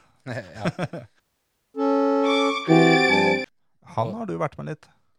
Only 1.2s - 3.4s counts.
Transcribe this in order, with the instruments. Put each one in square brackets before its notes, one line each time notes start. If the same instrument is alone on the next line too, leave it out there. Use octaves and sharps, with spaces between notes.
[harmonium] C#4 A4
[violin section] C#6 D6
[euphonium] E3 [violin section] C4 A6 D7 [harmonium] F#4 G4
[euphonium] G2 [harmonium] F3 G#5 A5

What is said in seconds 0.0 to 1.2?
ja.